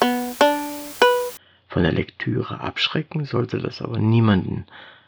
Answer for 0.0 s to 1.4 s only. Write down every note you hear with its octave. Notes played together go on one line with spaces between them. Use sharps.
B3
D4
B4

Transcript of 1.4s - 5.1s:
Von der Lektüre abschrecken sollte das aber niemanden.